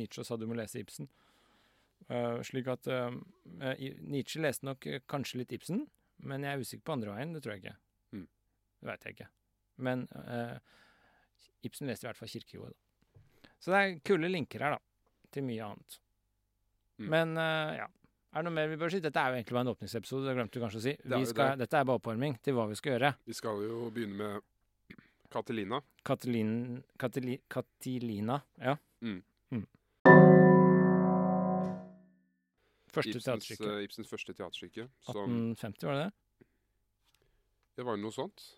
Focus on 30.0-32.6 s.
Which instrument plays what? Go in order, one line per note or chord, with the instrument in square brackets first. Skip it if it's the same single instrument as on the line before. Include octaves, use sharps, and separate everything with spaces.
[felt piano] G#1 F#3 C5 B5 A6